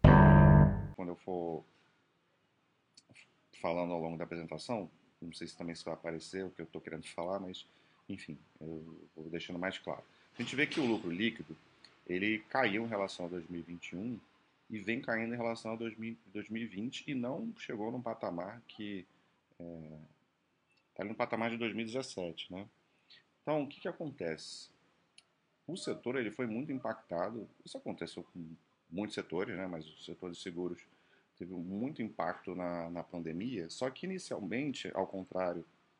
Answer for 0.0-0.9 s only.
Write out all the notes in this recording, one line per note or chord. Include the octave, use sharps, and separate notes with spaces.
G1 E2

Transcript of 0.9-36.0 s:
quando eu for falando ao longo da apresentação, não sei se também isso vai aparecer o que eu estou querendo falar, mas enfim, eu vou deixando mais claro. A gente vê que o lucro líquido ele caiu em relação a 2021 e vem caindo em relação a 2020 e não chegou num patamar que está é, tá no patamar de 2017, né? Então, o que, que acontece? O setor ele foi muito impactado. Isso aconteceu com muitos setores, né? Mas o setor de seguros teve muito impacto na, na pandemia, só que inicialmente, ao contrário,